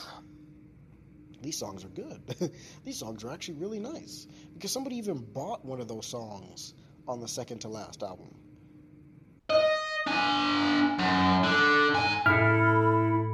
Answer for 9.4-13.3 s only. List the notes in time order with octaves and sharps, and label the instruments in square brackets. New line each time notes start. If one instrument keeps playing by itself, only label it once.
[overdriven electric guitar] D#5
D4 G#5
F#2
D3
G#2 G#5
[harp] A2 [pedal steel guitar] E4 A4 [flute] B5 [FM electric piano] F6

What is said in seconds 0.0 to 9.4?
these songs are good. these songs are actually really nice. Because somebody even bought one of those songs on the second to last album.